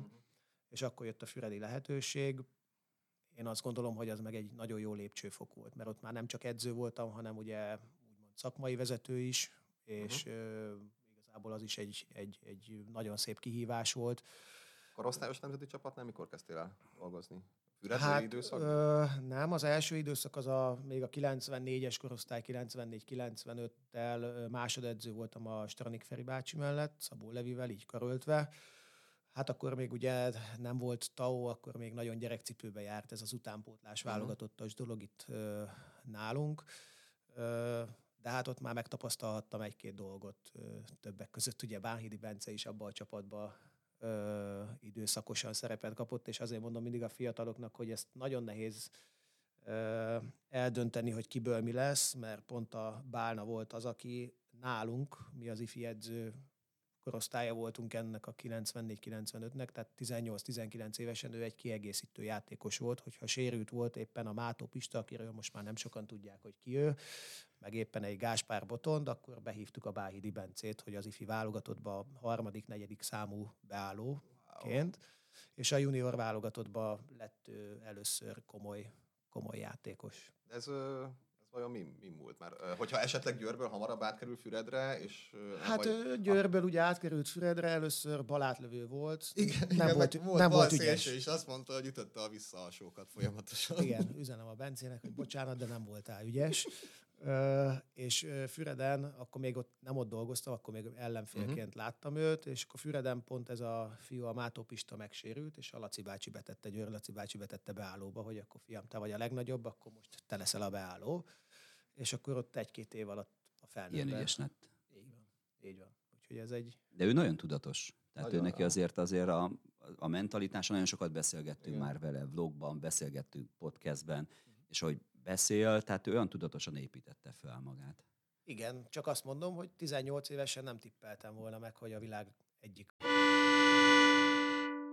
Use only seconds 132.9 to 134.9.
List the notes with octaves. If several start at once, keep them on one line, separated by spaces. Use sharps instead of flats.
D4 B4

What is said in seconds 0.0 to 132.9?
Uh-huh. És akkor jött a füredi lehetőség én azt gondolom, hogy az meg egy nagyon jó lépcsőfok volt, mert ott már nem csak edző voltam, hanem ugye úgymond szakmai vezető is, és uh-huh. uh, igazából az is egy, egy, egy nagyon szép kihívás volt. Korosztályos nemzeti csapatnál mikor kezdtél el dolgozni? Füredő hát, időszak? Ö, nem, az első időszak az a, még a 94-es korosztály, 94-95-tel másodedző voltam a Stranik Feri bácsi mellett, Szabó Levivel, így karöltve. Hát akkor még ugye nem volt TAO, akkor még nagyon gyerekcipőbe járt ez az utánpótlás mhm. válogatottas dolog itt ö, nálunk. Ö, de hát ott már megtapasztalhattam egy-két dolgot, ö, többek között ugye Bánhidi Bence is abba a csapatba ö, időszakosan szerepet kapott, és azért mondom mindig a fiataloknak, hogy ezt nagyon nehéz ö, eldönteni, hogy kiből mi lesz, mert pont a Bálna volt az, aki nálunk, mi az ifi edző korosztálya voltunk ennek a 94-95-nek, tehát 18-19 évesen ő egy kiegészítő játékos volt, hogyha sérült volt éppen a Mátó Pista, akiről most már nem sokan tudják, hogy ki ő, meg éppen egy Gáspár Botond, akkor behívtuk a Báhidi Bencét, hogy az ifi válogatottba a harmadik, negyedik számú beállóként, wow. és a junior válogatottba lett először komoly, komoly játékos. Ez vajon mi, mi múlt már? Hogyha esetleg Győrből hamarabb átkerül Füredre, és... Hát vagy... Győrből ugye átkerült Füredre, először balátlövő volt. Igen, nem igen, volt, volt, nem volt ügyes. és azt mondta, hogy ütötte a visszaalsókat folyamatosan. Igen, üzenem a Bencének, hogy bocsánat, de nem voltál ügyes. És Füreden, akkor még ott nem ott dolgoztam, akkor még ellenfélként uh-huh. láttam őt, és akkor Füreden pont ez a fiú, a Mátó Pista megsérült, és a Laci bácsi betette, Győr Laci bácsi betette beállóba, hogy akkor fiam, te vagy a legnagyobb, akkor most te leszel a beálló. És akkor ott egy-két év alatt a felnőtt. Ilyen ügyes lett. Így van. Így van. Úgyhogy ez egy... De ő nagyon tudatos. Tehát nagyon ő neki azért azért a, a mentalitása, nagyon sokat beszélgettünk Igen. már vele, vlogban, beszélgettünk podcastben, uh-huh. és hogy beszél, tehát ő olyan tudatosan építette fel magát. Igen, csak azt mondom, hogy 18 évesen nem tippeltem volna meg, hogy a világ egyik,